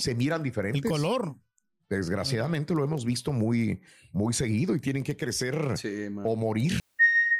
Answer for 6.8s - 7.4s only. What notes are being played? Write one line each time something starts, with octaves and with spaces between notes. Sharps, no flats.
A#6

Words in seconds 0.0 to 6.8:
Se miran diferentes. El color. Desgraciadamente lo hemos visto muy, muy seguido y tienen que crecer Sí, o morir.